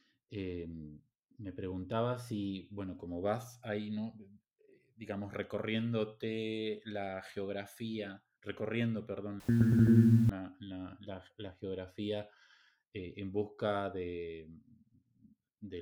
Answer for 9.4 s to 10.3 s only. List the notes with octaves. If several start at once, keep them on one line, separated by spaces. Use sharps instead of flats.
A#2
A2
A#2
A2
A#2